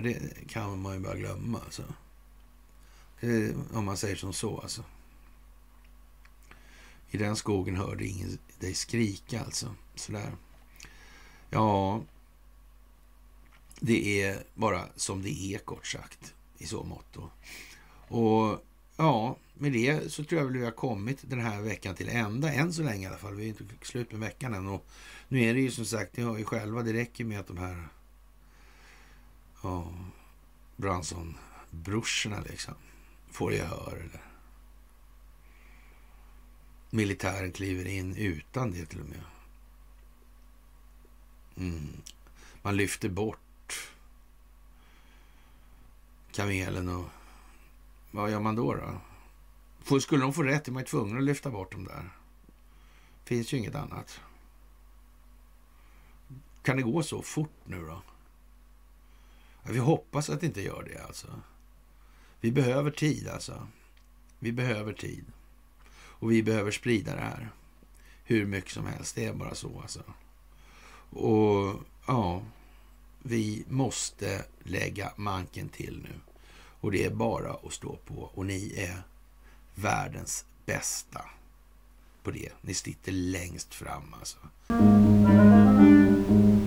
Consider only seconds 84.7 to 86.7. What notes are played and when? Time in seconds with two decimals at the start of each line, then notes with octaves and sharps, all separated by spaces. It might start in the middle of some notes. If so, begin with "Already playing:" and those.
Already playing: A#3
84.79 G#2
85.04 G#2
85.24 G3
85.29 G#2
85.38 G#3
85.51 G#2 A#3
85.65 C4
85.78 G3 D4
86.04 G3
86.29 G#2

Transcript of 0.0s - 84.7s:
Det kan man ju bara glömma. Alltså. Det, om man säger som så alltså. I den skogen hörde ingen dig skrika alltså. Sådär. Ja, det är bara som det är kort sagt i så mått. Och ja, med det så tror jag väl vi har kommit den här veckan till ända, än så länge i alla fall. Vi är inte slut med veckan än. Och nu är det ju som sagt, ni hör ju själva, det räcker med att de här ja, Branson-brorsorna liksom får gehör. Eller militären kliver in utan det till och med. Mm. Man lyfter bort kamelen och vad gör man då? då? Skulle de få rätt är man ju tvungen att lyfta bort dem där. finns ju inget annat. Kan det gå så fort nu då? Ja, vi hoppas att det inte gör det alltså. Vi behöver tid alltså. Vi behöver tid. Och vi behöver sprida det här. Hur mycket som helst. Det är bara så alltså. Och ja, vi måste lägga manken till nu. Och det är bara att stå på. Och ni är världens bästa på det. Ni sitter längst fram alltså.